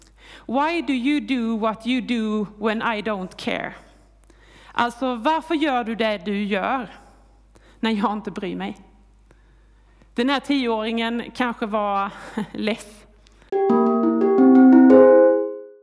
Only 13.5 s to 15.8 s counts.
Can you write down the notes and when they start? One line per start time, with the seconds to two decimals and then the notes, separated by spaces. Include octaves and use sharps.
13.52 G4
13.70 A#3
13.86 A#3
14.03 E4
14.21 G4
14.38 C4
14.55 C4
14.73 E4
14.90 G#4 C5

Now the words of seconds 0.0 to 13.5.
Why do you do what you do when I don't care? Alltså, varför gör du det du gör när jag inte bryr mig? Den här tioåringen kanske var less